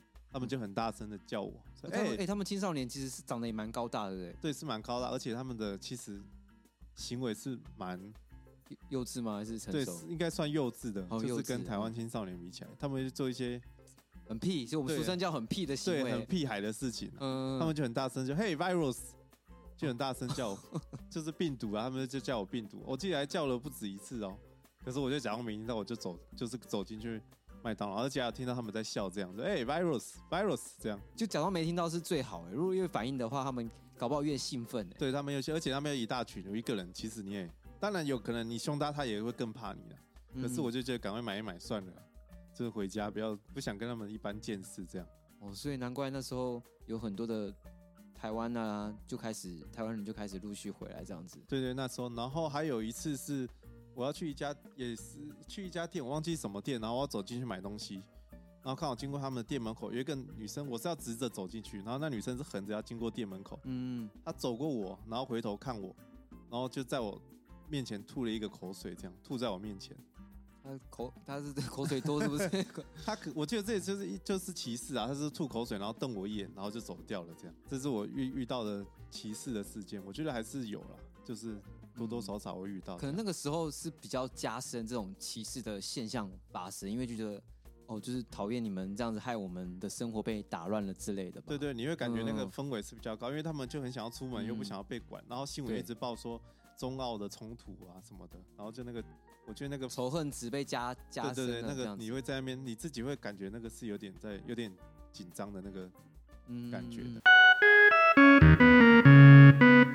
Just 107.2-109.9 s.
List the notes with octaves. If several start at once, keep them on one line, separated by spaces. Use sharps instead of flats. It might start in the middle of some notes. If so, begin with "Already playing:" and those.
F#5
G#4
E5
C#4
D#2
B3
A#3
C#3
B3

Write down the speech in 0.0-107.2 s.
他们就很大声的叫我。哎、欸欸，他们青少年其实是长得也蛮高大的，对对，是蛮高大，而且他们的其实行为是蛮幼稚吗？还是成熟？对，应该算幼稚的，哦、就是跟台湾青少年比起来，他们就做一些很屁，就我们俗称叫很屁的行为，对，很屁孩的事情。嗯，他们就很大声，就嘿，virus，就很大声叫我， 就是病毒啊，他们就叫我病毒。我记得还叫了不止一次哦。可是我就假装没听到，我就走，就是走进去 麦当劳，而且还听到他们在笑，这样子，哎，virus，virus，这样，就假装没听到是最好哎。如果越反应的话，他们搞不好越兴奋。对他们有些，而且他们有一大群，有一个人，其实你也当然有可能你胸大，他也会更怕你了。可是我就觉得赶快买一买算了，就是回家不要不想跟他们一般见识这样。哦，所以难怪那时候有很多的台湾啊，就开始台湾人就开始陆续回来这样子。对对，那时候，然后还有一次是。我要去一家，也是去一家店，我忘记什么店，然后我要走进去买东西，然后刚好经过他们的店门口，有一个女生，我是要直着走进去，然后那女生是横着要经过店门口，嗯，她走过我，然后回头看我，然后就在我面前吐了一个口水，这样吐在我面前。她口，她是口水多是不是？她可，我记得这里就是一就是歧视啊，她是吐口水，然后瞪我一眼，然后就走掉了，这样，这是我遇遇到的歧视的事件，我觉得还是有了，就是。多多少少会遇到，可能那个时候是比较加深这种歧视的现象发生，因为觉得哦，就是讨厌你们这样子害我们的生活被打乱了之类的吧。对对，你会感觉那个氛围是比较高，嗯、因为他们就很想要出门，又不想要被管，嗯、然后新闻一直报说中澳的冲突啊什么的，然后就那个，我觉得那个仇恨值被加加深。对对对，那个你会在那边，你自己会感觉那个是有点在有点紧张的那个感觉的。